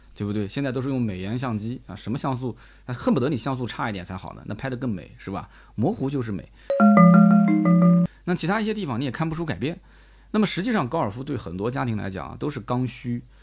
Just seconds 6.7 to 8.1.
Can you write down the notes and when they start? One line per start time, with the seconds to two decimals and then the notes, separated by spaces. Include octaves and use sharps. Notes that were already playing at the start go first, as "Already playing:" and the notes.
Already playing: C#5
6.80 G#3
6.97 F3
7.14 G#3
7.31 G#3
7.48 D#4
7.65 F3
7.82 F3